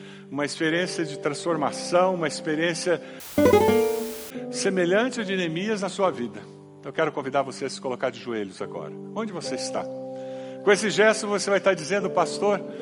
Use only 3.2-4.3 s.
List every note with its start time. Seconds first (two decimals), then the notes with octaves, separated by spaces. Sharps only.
3.38 D4
3.45 B4
3.53 G#4
3.60 A4
3.68 A#3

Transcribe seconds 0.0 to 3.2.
uma experiência de transformação, uma experiência